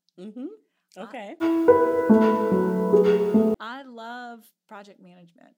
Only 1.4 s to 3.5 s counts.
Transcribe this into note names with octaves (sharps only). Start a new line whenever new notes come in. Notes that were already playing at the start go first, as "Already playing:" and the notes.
Already playing: E4
B4
A3
F#3
G#4
A3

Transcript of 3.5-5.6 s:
I, I love project management.